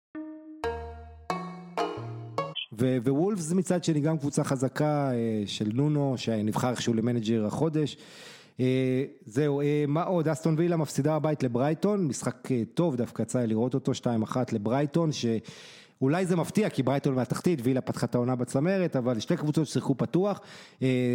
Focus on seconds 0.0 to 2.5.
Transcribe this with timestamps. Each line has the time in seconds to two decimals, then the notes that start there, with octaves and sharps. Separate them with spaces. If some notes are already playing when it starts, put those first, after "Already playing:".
0.15 D#4
0.64 D#2 A#3
1.30 F3 F#4
1.77 D#3 F4 G#4
1.97 A#2
2.38 D#3 C#5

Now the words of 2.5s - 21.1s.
ווולפס מצד שני גם קבוצה חזקה של נונו שנבחר איכשהו למנג'ר החודש. זהו, מה עוד, אסטון וילה מפסידה בבית לברייטון, משחק טוב דווקא יצא לראות אותו, 2-1 לברייטון, שאולי זה מפתיע כי ברייטון מהתחתית, וילה פתחה את העונה בצמרת, אבל שתי קבוצות ששיחקו פתוח,